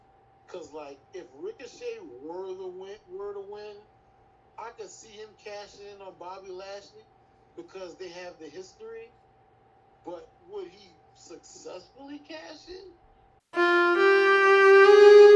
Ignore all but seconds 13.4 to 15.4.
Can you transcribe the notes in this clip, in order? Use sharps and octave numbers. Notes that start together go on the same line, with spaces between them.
F4
G4
G#4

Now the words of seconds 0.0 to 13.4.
Cause like if Ricochet were the win, were to win, I could see him cashing in on Bobby Lashley because they have the history. But would he successfully cash in?